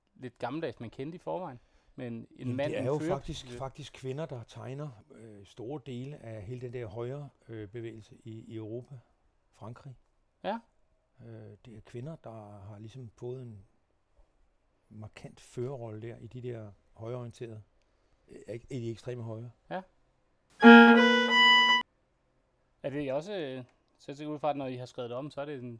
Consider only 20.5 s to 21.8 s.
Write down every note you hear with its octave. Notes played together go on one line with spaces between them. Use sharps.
A#3 G#5
B4
B5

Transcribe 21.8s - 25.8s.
Er det også, øh, så jeg ud fra, at når I har skrevet det om, så er det en,